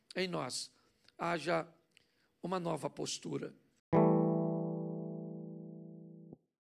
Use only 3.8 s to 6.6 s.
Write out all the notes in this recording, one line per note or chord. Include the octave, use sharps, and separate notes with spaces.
E3 G3 A3